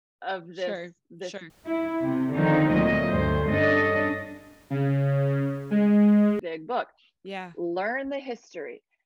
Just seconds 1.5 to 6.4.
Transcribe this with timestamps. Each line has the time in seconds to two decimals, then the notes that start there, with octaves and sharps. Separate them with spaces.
1.65 E4
2.02 C3
2.33 D3 D#3 F3 C4 D#4
2.72 D2 A#2 F#3 D#5
3.10 D2 G2 C5
3.46 G2 C#4 D4 A4 D#5
4.70 C#3
5.71 G#3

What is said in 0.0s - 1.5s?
of this sure, this sure.